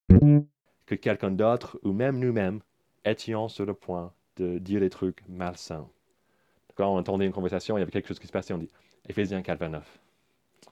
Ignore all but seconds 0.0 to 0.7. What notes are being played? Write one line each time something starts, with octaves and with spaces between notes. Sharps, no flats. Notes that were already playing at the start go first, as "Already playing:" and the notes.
F#2
A#2
D3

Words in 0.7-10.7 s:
que quelqu'un d'autre ou même nous-mêmes étions sur le point de dire des trucs malsains. Quand on entendait une conversation, il y avait quelque chose qui se passait, on dit Éphésiens 4, 29.